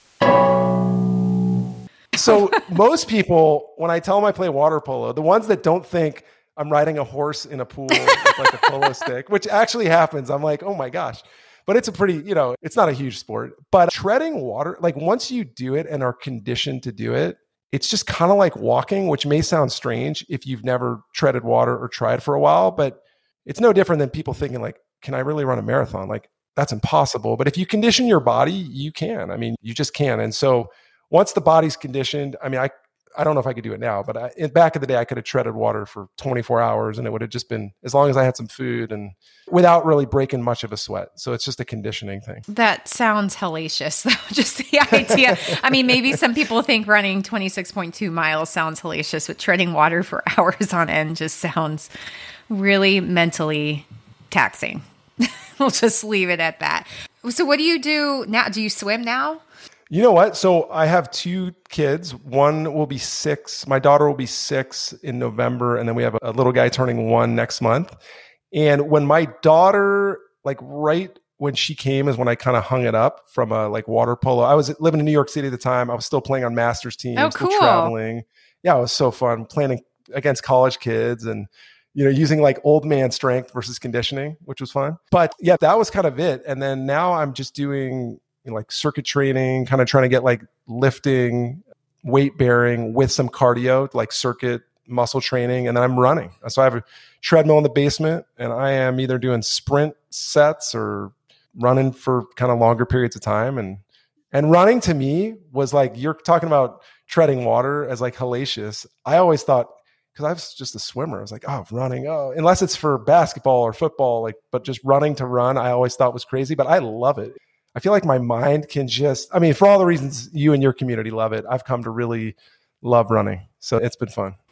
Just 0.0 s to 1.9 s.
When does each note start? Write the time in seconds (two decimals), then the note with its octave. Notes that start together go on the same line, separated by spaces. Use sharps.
0.22 B1 C#5 E5 B5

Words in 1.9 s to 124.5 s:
So most people, when I tell them I play water polo, the ones that don't think I'm riding a horse in a pool with like a polo stick, which actually happens, I'm like, oh my gosh. But it's a pretty, you know, it's not a huge sport. But treading water, like once you do it and are conditioned to do it, it's just kind of like walking, which may sound strange if you've never treaded water or tried for a while, but it's no different than people thinking like, can I really run a marathon? Like that's impossible. But if you condition your body, you can. I mean, you just can. And so once the body's conditioned, I mean, I I don't know if I could do it now, but I, in back of the day, I could have treaded water for 24 hours, and it would have just been as long as I had some food and without really breaking much of a sweat. So it's just a conditioning thing. That sounds hellacious, though. just the idea. I mean, maybe some people think running 26.2 miles sounds hellacious, but treading water for hours on end just sounds really mentally taxing. we'll just leave it at that. So, what do you do now? Do you swim now? You know what? So I have two kids. One will be six. My daughter will be six in November, and then we have a little guy turning one next month. And when my daughter, like right when she came, is when I kind of hung it up from a like water polo. I was living in New York City at the time. I was still playing on masters teams, oh, cool. still traveling. Yeah, it was so fun playing against college kids and you know, using like old man strength versus conditioning, which was fun. But yeah, that was kind of it. And then now I'm just doing like circuit training, kind of trying to get like lifting, weight bearing with some cardio, like circuit muscle training. And then I'm running. So I have a treadmill in the basement and I am either doing sprint sets or running for kind of longer periods of time. And, and running to me was like, you're talking about treading water as like hellacious. I always thought because I was just a swimmer. I was like, oh, running, oh, unless it's for basketball or football, like, but just running to run, I always thought was crazy, but I love it. I feel like my mind can just, I mean, for all the reasons you and your community love it, I've come to really love running. So it's been fun.